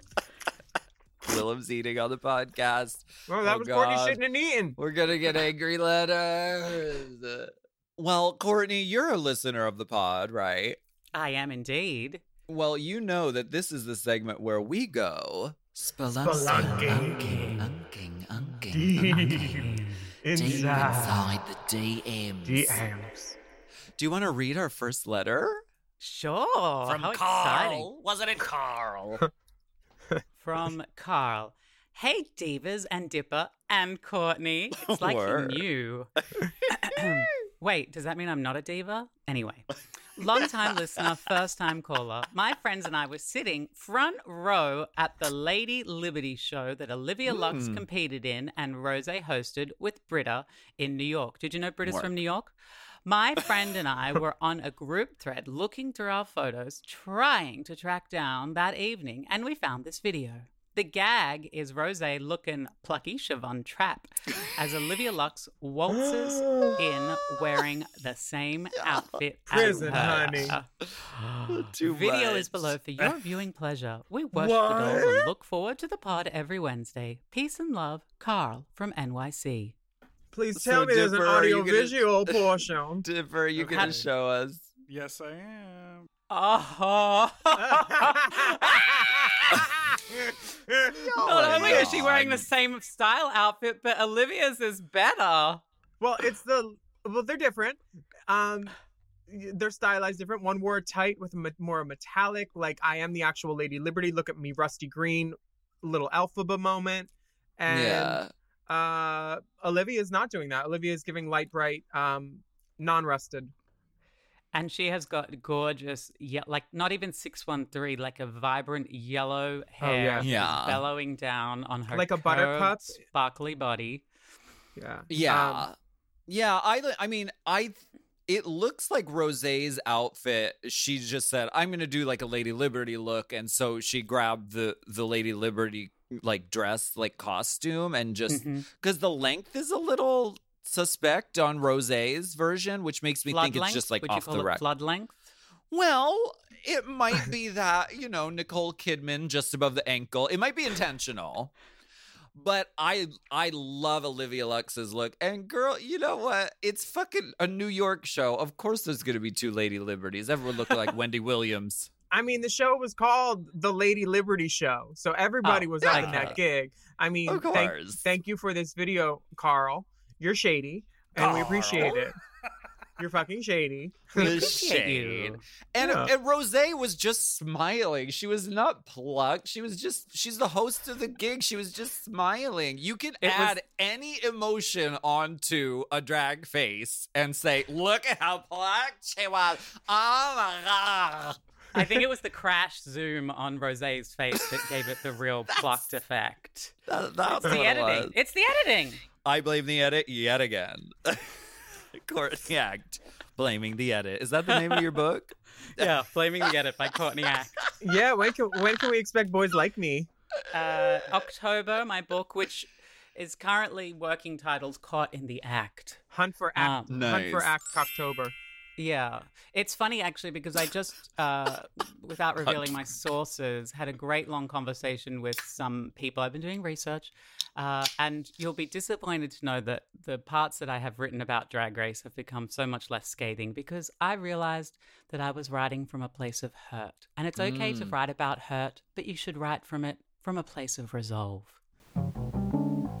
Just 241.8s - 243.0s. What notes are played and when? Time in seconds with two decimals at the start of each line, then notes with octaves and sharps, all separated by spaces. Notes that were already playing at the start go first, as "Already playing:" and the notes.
241.96 G2 C#3 F3
242.15 A1 B2
242.33 C2 B2 D#3 G3
242.53 D3 G#3 C#4 D4
242.85 A1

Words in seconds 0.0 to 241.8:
Willam's eating on the podcast. Well, that Oh, was Courtney God. shitting and eating. We're gonna get angry letters. Well, Courtney, you're a listener of the pod, right? I am indeed. Well, you know that this is the segment where we go Spelunking, unking, unking, unking. Deep inside the DMs. DMs. Do you want to read our first letter? Sure. From How Carl. exciting. Wasn't it Carl? From Carl. Hey, Divas and Dipper and Courtney. It's like Word. you knew. Wait, does that mean I'm not a diva? Anyway, long time listener, first time caller. My friends and I were sitting front row at the Lady Liberty show that Olivia Lux hmm. competed in and Rosé hosted with Brita in New York. Did you know Brita's from New York? My friend and I were on a group thread looking through our photos, trying to track down that evening, and we found this video. The gag is Rosé looking plucky Siobhan Trap as Olivia Lux waltzes in wearing the same outfit Prison, as her. honey. Too Video much. is below for your viewing pleasure. We worship What? the dolls and look forward to the pod every Wednesday. Peace and love, Carl from NYC. Please So, tell me there's an Dipper, are audio gonna- visual portion. Dipper, you How- gonna show us? Yes, I am. Oh, not only is she wearing the same style outfit, but Olivia's is better. Well, it's the well, they're different. Um, they're stylized different. One wore tight with a more metallic, like I am the actual Lady Liberty. Look at me, rusty green, little Elphaba moment. And yeah. uh, Olivia is not doing that. Olivia is giving Lite-Brite, um, non-rusted. And she has got gorgeous, yeah, like not even 613, like a vibrant yellow hair yeah. Yeah. bellowing down on her Like a buttercup. sparkly body. Yeah, Yeah. Um, yeah, I I mean, I it looks like Rosé's outfit. She just said, "I'm going to do like a Lady Liberty look." And so she grabbed the the Lady Liberty like dress, like costume and just Mhm. cuz the length is a little suspect on Rosé's version, which makes me Flood think it's just like Would off you call the it rack. flood length? Well, it might be that, you know, Nicole Kidman just above the ankle. It might be intentional. But I I love Olivia Lux's look. And girl, you know what? It's fucking a New York show. Of course there's gonna be two Lady Liberties. Everyone looking like Wendy Williams. I mean, the show was called the Lady Liberty Show, so everybody Oh, was up in that gig. I mean, Of thank, course. thank you for this video, Carl. You're shady, and we appreciate it. You're fucking shady. the appreciate shade. you. And, Yeah. and Rosé was just smiling. She was not plucked. She was just, she's the host of the gig. She was just smiling. You can It was- add any emotion onto a drag face and say, look at how plucked she was. Oh my God. I think it was the crash zoom on Rosé's face that gave it the real plucked effect. That- that's It's the what it editing. was. It's the editing. I blame the edit yet again. Courtney Act. Blaming the edit. Is that the name of your book? Yeah, blaming the edit by Courtney Act. Yeah, when can when can we expect boys like me? Uh, October, my book, which is currently working titles "Caught in the Act." Hunt for act. Um, Hunt for act October. Yeah, it's funny actually because I just, uh, without revealing my sources, had a great long conversation with some people. I've been doing research, uh, and you'll be disappointed to know that the parts that I have written about Drag Race have become so much less scathing because I realized that I was writing from a place of hurt, and it's okay to write about hurt, but you should write from it from a place of resolve.